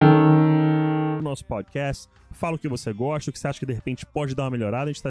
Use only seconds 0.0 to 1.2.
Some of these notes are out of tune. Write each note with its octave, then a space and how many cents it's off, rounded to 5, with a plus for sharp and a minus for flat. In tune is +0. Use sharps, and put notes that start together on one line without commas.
D#3 +0 C#4 +0 A4 -5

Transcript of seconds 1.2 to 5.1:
o nosso podcast, fala o que você gosta, o que você acha que de repente pode dar uma melhorada. A gente está